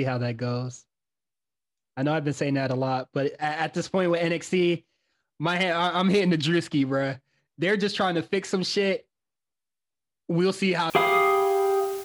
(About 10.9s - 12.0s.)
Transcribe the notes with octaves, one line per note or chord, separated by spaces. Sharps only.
G4 G#4 F5 B5 D#6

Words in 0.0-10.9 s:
how that goes. I know I've been saying that a lot, but a- at this point with NXT, my hand, I- I'm hitting the Drewski, bruh. They're just trying to fix some shit. We'll see how